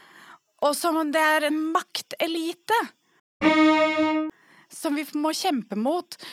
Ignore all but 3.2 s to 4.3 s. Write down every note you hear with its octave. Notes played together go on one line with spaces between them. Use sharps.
D#4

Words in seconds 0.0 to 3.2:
Og som om det er en maktelite